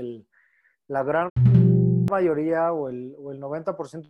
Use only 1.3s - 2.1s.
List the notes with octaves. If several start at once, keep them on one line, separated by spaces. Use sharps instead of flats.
B2
G3
F3